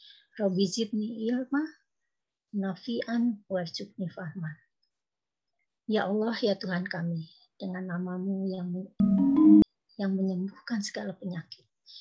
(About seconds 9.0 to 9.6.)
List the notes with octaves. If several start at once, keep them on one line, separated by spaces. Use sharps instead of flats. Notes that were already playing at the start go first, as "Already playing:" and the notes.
Already playing: G3 A#3
C#4
D#4
G#3